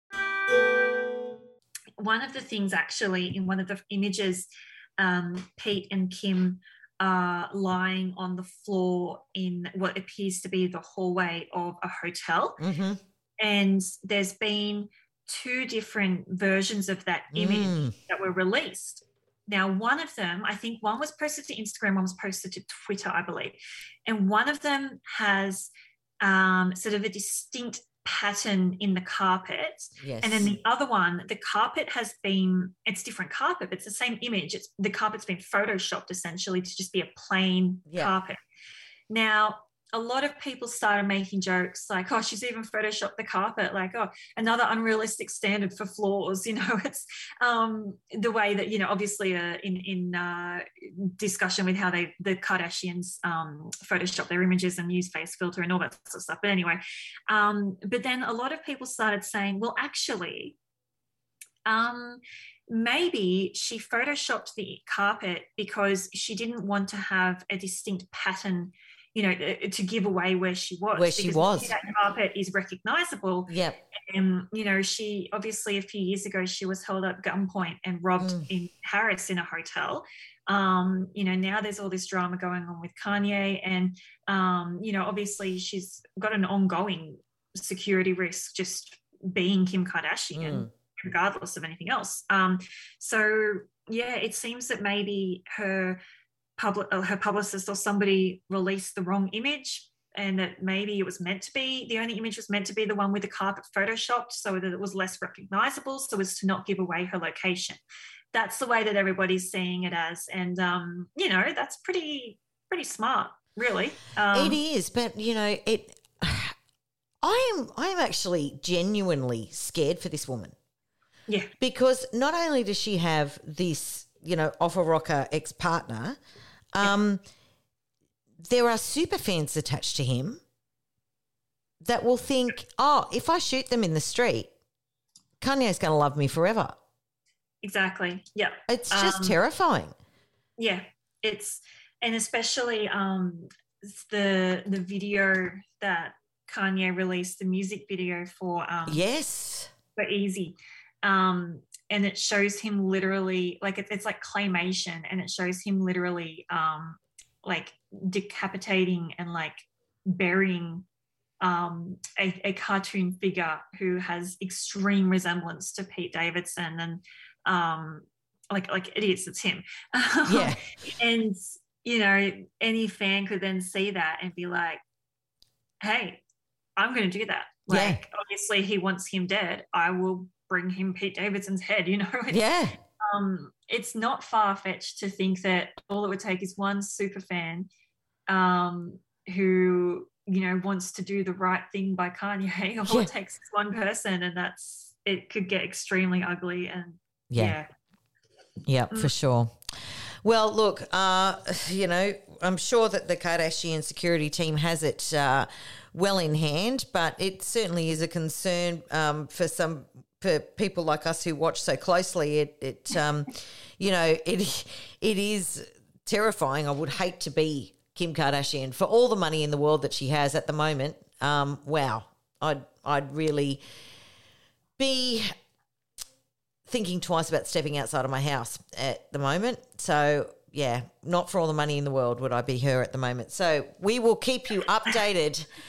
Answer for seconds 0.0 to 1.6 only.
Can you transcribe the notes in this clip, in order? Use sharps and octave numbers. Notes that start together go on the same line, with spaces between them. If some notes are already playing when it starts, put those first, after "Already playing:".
E4 G4
A3 B3 B4